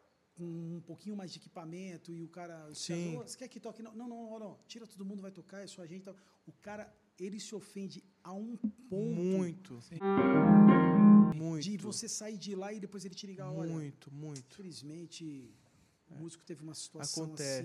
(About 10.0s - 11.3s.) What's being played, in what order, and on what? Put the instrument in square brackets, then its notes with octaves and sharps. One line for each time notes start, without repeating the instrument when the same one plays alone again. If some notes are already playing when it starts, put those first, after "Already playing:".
Already playing: [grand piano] G3
[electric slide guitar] C4 F4 A#4 C#5
[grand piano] D#3
[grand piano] F3 [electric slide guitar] G#3
[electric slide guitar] C4 F4 A#4 C#5
G#3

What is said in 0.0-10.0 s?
com um pouquinho mais de equipamento e o cara, os Sim. "Ô, você quer que toque? Não, não, não, não, não. tira todo mundo, vai tocar, é só a gente. e tal." O cara, ele se ofende a um ponto Muito, Sim.